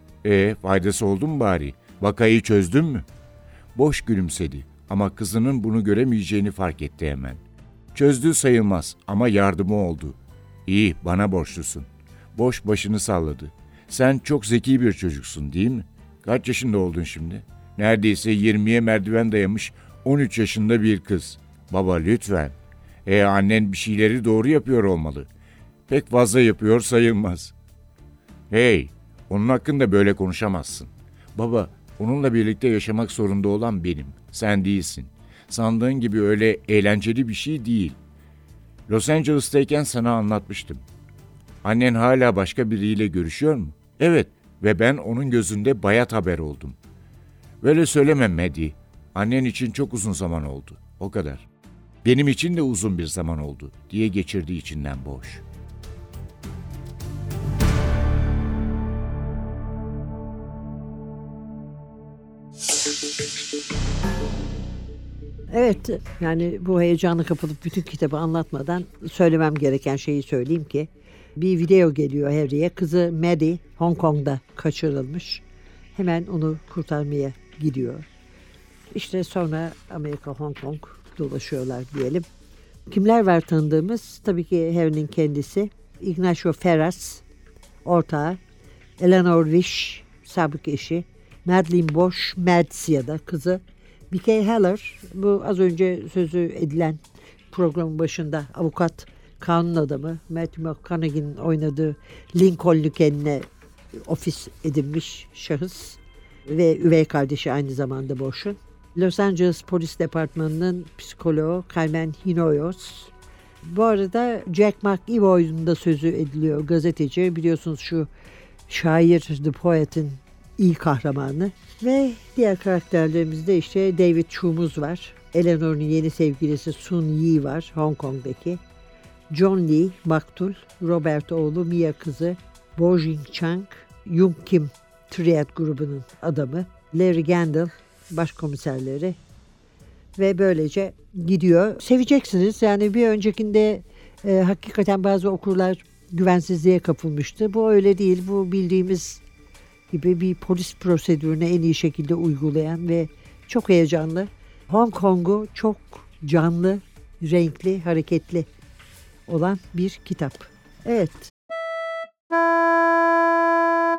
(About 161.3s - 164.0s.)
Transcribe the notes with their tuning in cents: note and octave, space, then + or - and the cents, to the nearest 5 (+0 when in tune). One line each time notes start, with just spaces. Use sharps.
E5 -5
E4 +25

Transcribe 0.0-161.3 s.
E faydası oldu mu bari? Vakayı çözdün mü? Boş gülümsedi ama kızının bunu göremeyeceğini fark etti hemen. Çözdüğü sayılmaz ama yardımı oldu. İyi, bana borçlusun. Boş başını salladı. Sen çok zeki bir çocuksun değil mi? Kaç yaşında oldun şimdi? Neredeyse 20'ye merdiven dayamış 13 yaşında bir kız. Baba lütfen. E annen bir şeyleri doğru yapıyor olmalı. Pek fazla yapıyor sayılmaz. Hey, onun hakkında böyle konuşamazsın. Baba, onunla birlikte yaşamak zorunda olan benim. Sen değilsin. Sandığın gibi öyle eğlenceli bir şey değil. Los Angeles'tayken sana anlatmıştım. Annen hala başka biriyle görüşüyor mu? Evet ve ben onun gözünde bayat haber oldum. Böyle söyleme Maddie. Annen için çok uzun zaman oldu. O kadar. Benim için de uzun bir zaman oldu diye geçirdi içinden boş. Evet yani bu heyecanı kapılıp bütün kitabı anlatmadan söylemem gereken şeyi söyleyeyim ki bir video geliyor Harry'e. Kızı Maddie Hong Kong'da kaçırılmış. Hemen onu kurtarmaya gidiyor. İşte sonra Amerika Hong Kong dolaşıyorlar diyelim. Kimler var tanıdığımız? Tabii ki Harry'nin kendisi. Ignacio Ferraz, ortağı. Eleanor Wish, sabık eşi. Madeline Bosch, Mads ya da kızı. B.K. Heller, bu az önce sözü edilen programın başında avukat, kanun adamı. Matthew McConaughey'nin oynadığı Lincoln'lü kendine ofis edinmiş şahıs ve üvey kardeşi aynı zamanda Bosch'un. Los Angeles Polis Departmanı'nın psikoloğu Carmen Hinoyos. Bu arada Jack McEvoy'un da sözü ediliyor gazeteci. Biliyorsunuz şu şair The Poet'in iyi kahramanı. Ve diğer karakterlerimizde işte David Chu'muz var. Eleanor'un yeni sevgilisi Sun Yi var Hong Kong'daki. John Lee, Maktul, Robert oğlu Mia kızı, Bo Jing Chang, Yung Kim Triad grubunun adamı, Larry Gandil başkomiserleri ve böylece gidiyor. Seveceksiniz yani bir öncekinde e, hakikaten bazı okurlar güvensizliğe kapılmıştı. Bu öyle değil. Bu bildiğimiz gibi bir polis prosedürünü en iyi şekilde uygulayan ve çok heyecanlı. Hong Kong'u çok canlı, renkli, hareketli olan bir kitap. Evet,